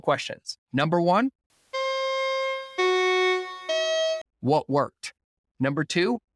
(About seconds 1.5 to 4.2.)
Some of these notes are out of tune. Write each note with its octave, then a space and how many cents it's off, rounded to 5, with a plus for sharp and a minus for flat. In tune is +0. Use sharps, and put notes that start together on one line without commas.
C5 +30
F#4 -5
E5 -45